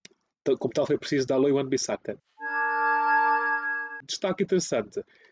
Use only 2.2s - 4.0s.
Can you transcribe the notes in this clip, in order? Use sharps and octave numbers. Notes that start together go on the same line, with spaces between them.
D4 A#4 A5 G#6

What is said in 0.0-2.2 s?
como tal, foi preciso dar o Wan-Bissaka.